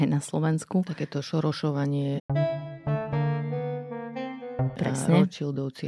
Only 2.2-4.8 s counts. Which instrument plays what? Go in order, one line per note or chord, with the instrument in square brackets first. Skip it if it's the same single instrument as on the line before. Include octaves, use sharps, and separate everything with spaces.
[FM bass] C#3
[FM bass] D3 [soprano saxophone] E4
[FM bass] D3 [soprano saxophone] A3
[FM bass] D3 [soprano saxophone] A#3
[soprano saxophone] B3
A#3
C4
B3
[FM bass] C3